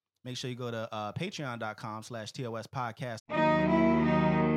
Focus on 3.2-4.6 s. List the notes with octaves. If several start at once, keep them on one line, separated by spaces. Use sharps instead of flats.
D#2 D#3 F#3 D#4
E4
D#4